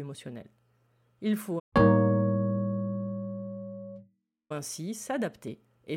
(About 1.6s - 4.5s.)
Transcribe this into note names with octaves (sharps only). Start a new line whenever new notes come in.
A2 G3 A#3 D#4 C#5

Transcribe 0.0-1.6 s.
émotionnels. Il faut